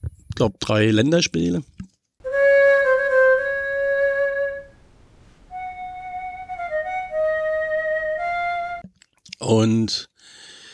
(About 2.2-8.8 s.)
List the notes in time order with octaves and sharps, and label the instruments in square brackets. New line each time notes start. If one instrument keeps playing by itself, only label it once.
[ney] C5
C#5
C5
C#5
C5
C#5
F#5
F#5
F5
D#5
F#5
D#5
F5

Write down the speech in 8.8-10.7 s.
und